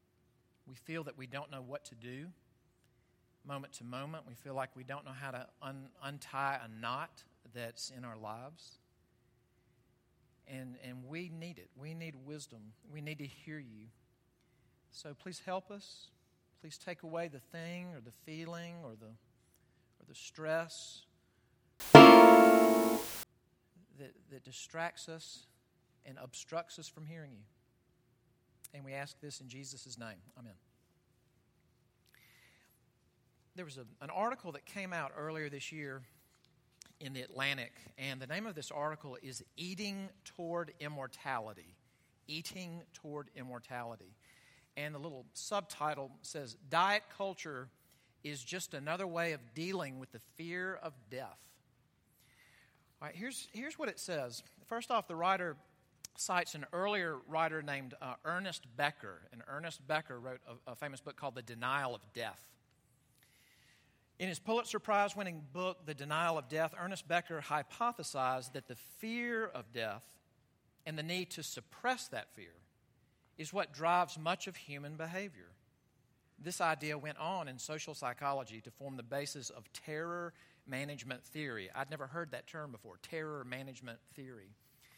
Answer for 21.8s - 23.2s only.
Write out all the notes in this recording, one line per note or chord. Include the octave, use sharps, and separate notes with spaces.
A3 A#3 C#4 E4 F4 A#4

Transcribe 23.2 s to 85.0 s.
that, that distracts us and obstructs us from hearing you. And we ask this in Jesus' name. Amen. There was a, an article that came out earlier this year in the Atlantic, and the name of this article is Eating Toward Immortality. Eating Toward Immortality. And the little subtitle says Diet Culture is just another way of dealing with the fear of death. All right, here's, here's what it says. First off, the writer cites an earlier writer named uh, Ernest Becker. And Ernest Becker wrote a, a famous book called The Denial of Death. In his Pulitzer Prize winning book, The Denial of Death, Ernest Becker hypothesized that the fear of death and the need to suppress that fear is what drives much of human behavior. This idea went on in social psychology to form the basis of terror management theory. I'd never heard that term before terror management theory.